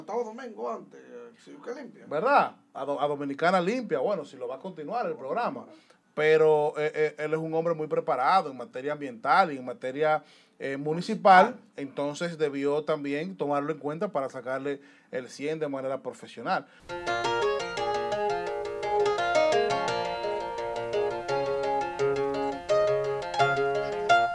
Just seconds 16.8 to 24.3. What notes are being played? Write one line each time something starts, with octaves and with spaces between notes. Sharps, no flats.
F3
A#2 F4
A#2 A#4
G#3 C#5
F3 A#4
A#2 G#4
A#2
G#3
F3
A#2
A#2
G#3
F3
G#4
A#2 F4
A#2 D#4
G#3 A#3
F3 C#4
A#2 A#3
A#2
G#3
F3
A#2
A#2
G#3
F3
C#3 C#4
C#3
G#3
F3
C#3
C#3
G#3
F3
C#3 D#5
C#3
G#3
F3
G#5
C#3 F5
C#3
G#3
F3
A#2 F5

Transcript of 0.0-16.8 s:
A, Domingo antes, limpia. ¿Verdad? A, a, Dominicana Limpia, bueno, si lo va a continuar el programa. Pero eh, eh, él es un hombre muy preparado en materia ambiental y en materia eh, municipal, entonces debió también tomarlo en cuenta para sacarle el 100 de manera profesional.